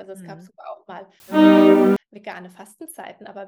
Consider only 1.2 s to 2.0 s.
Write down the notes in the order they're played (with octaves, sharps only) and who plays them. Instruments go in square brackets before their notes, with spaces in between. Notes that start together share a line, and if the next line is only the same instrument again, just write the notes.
[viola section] G3 B3 D#4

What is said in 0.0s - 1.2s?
Also es mhm. gab sogar auch mal